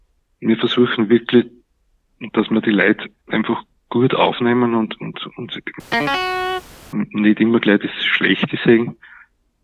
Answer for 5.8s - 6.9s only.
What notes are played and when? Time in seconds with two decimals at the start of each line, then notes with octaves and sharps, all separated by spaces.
5.93 A#3
6.00 D3
6.07 C#4
6.14 F#4